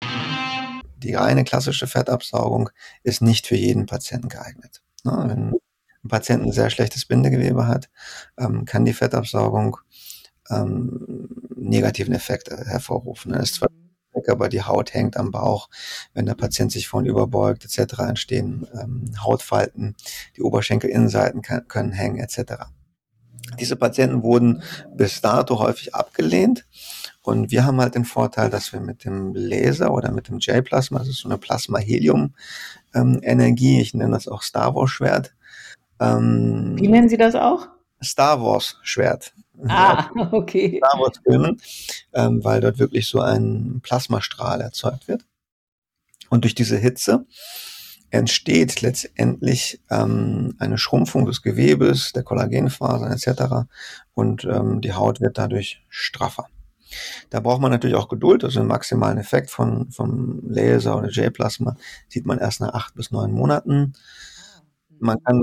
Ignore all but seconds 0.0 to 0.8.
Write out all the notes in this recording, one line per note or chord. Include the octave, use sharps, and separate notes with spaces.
B2
C4
A#2
D#3
C4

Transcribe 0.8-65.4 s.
die reine klassische Fettabsaugung ist nicht für jeden Patienten geeignet. Ne? Wenn ein Patient ein sehr schlechtes Bindegewebe hat, ähm, kann die Fettabsaugung ähm, negativen Effekte hervorrufen. Es ist zwar weg, aber die Haut hängt am Bauch. Wenn der Patient sich vorn überbeugt etc. entstehen ähm, Hautfalten, die Oberschenkelinnenseiten kann, können hängen etc. Diese Patienten wurden bis dato häufig abgelehnt und wir haben halt den Vorteil, dass wir mit dem Laser oder mit dem J-Plasma, das ist so eine Plasma-Helium-Energie, ich nenne das auch Star Wars-Schwert. Ähm, Wie nennen Sie das auch? Star Wars Schwert. Ah, okay. Star Wars Filmen, ähm, weil dort wirklich so ein Plasmastrahl erzeugt wird. Und durch diese Hitze entsteht letztendlich ähm, eine Schrumpfung des Gewebes, der Kollagenfasern etc. Und ähm, die Haut wird dadurch straffer. Da braucht man natürlich auch Geduld, also einen maximalen Effekt von, vom Laser oder J-Plasma sieht man erst nach acht bis neun Monaten. Man kann